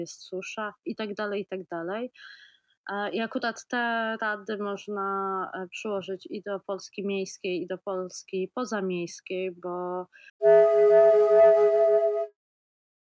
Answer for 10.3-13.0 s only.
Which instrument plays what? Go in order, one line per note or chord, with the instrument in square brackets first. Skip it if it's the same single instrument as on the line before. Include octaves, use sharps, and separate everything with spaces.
[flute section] G#4 E5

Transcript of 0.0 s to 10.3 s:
jest susza i tak dalej, i tak dalej. I akurat te rady można przyłożyć i do Polski miejskiej, i do Polski pozamiejskiej, bo